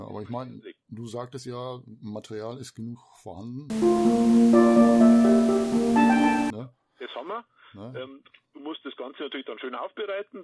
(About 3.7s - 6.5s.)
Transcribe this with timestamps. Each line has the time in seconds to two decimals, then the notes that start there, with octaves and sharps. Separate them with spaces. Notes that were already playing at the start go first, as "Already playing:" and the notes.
Already playing: A3
3.82 F4
4.05 A#3
4.29 A#3
4.53 F4 D5
4.76 A#3 D5
5.01 A#3 E5
5.25 G4 E5
5.49 G4
5.72 A#3
5.96 D4 A5
6.10 G5
6.20 D4 A5